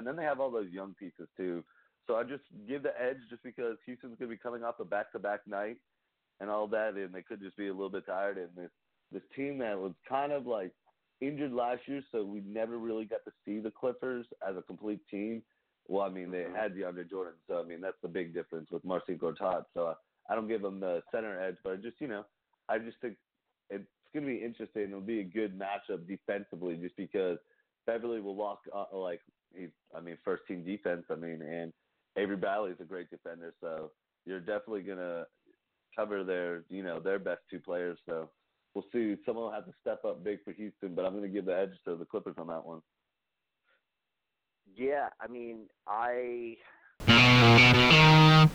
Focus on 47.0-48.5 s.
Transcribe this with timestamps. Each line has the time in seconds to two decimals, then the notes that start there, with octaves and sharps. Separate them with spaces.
47.08 A#2
47.17 B2
47.42 A#2
47.57 B2
47.74 B2
47.90 D#3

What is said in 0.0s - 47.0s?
And then they have all those young pieces too. So I just give the edge just because Houston's going to be coming off a back-to-back night and all that, and they could just be a little bit tired. And this this team that was kind of like injured last year, so we never really got to see the Clippers as a complete team. Well, I mean, they mm-hmm. had DeAndre Jordan, so I mean that's the big difference with Marcin Gortat. So I, don't give them the center edge, but I just you know, I just think it's going to be interesting. It'll be a good matchup defensively, just because Beverley will lock uh, like he's. I mean, first team defense. I mean, and Avery Bradley is a great defender, so you're definitely going to cover their you know their best two players. So we'll see. Someone will have to step up big for Houston, but I'm going to give the edge to the Clippers on that one. Yeah, I mean, I